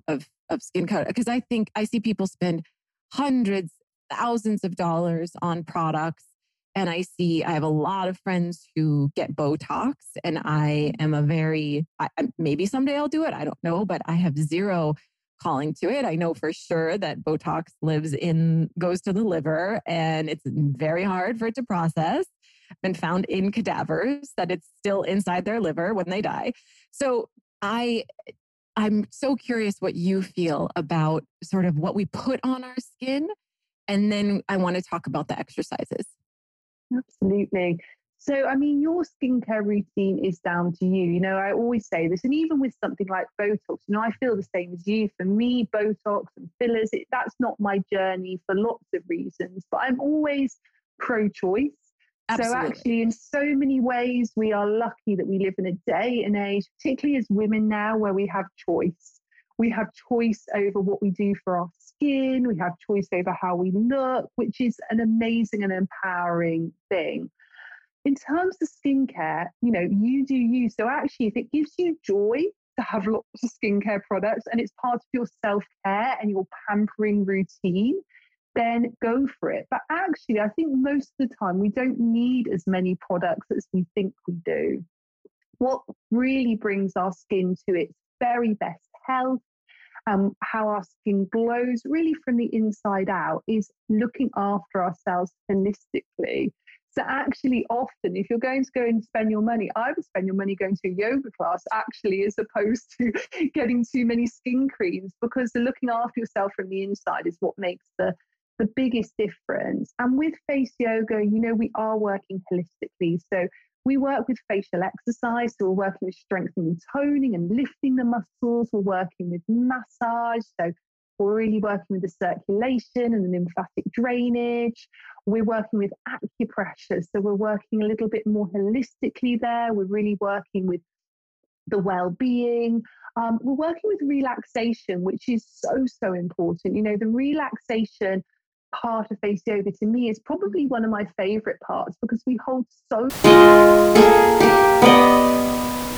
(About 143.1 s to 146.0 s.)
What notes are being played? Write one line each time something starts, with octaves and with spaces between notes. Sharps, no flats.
G#3 F4 D#5
A#3 G#4 A4
A#3 G4
B3 D5 D#5